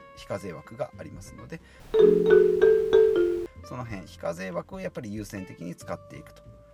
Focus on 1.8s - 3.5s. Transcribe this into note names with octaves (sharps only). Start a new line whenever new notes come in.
A4
F3 A3 D4 F#4 G#4
A4
F#4 G#4
G4 A4
G4 A4
F4